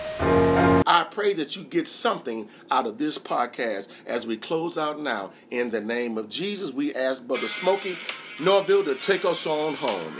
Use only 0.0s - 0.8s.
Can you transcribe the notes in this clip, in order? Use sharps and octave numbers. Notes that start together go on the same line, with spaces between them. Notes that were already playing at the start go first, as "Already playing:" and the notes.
Already playing: D#5
F#1 F#2 F3 A#3
F#2 F3 A#3 F5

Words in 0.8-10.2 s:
I pray that you get something out of this podcast as we close out now. In the name of Jesus, we ask Brother Smokie Norful to take us on home.